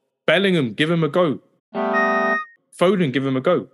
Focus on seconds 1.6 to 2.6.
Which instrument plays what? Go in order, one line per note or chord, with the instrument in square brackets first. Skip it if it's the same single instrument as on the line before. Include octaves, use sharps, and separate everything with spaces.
[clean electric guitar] G3 [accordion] A3 B3
[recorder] D#6 [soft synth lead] A#6